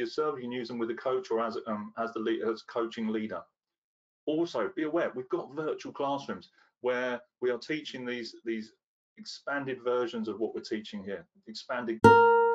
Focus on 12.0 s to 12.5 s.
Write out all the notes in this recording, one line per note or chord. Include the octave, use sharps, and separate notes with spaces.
A#4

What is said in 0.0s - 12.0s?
yourself. You can use them with a coach or as um, as the lead, as coaching leader. Also, be aware we've got virtual classrooms where we are teaching these these expanded versions of what we're teaching here, expanded